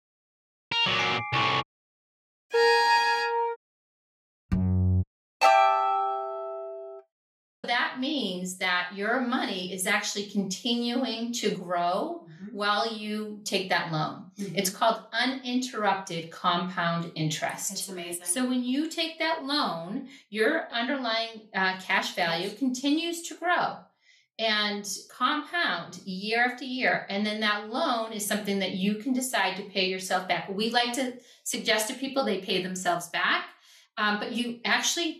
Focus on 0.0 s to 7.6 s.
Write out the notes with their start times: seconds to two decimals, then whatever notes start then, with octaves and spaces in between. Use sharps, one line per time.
0.72 A#4
0.86 A#2 F#3 D6
0.99 G#5 C7 D7
1.33 C2 A2 G#5 C#6 D6
2.53 A#4 G#5 A#5
4.52 F#2
5.41 G4 E5 G5 A5